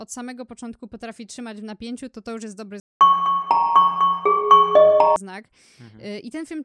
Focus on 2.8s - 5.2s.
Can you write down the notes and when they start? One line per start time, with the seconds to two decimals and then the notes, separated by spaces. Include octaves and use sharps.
3.01 C#6
3.26 C#6
3.51 A#5
3.76 C#6
4.01 C#6
4.25 G#4
4.51 C#6
4.75 D#5
5.00 A#5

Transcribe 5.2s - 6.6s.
znak. Mhm. Y, I ten film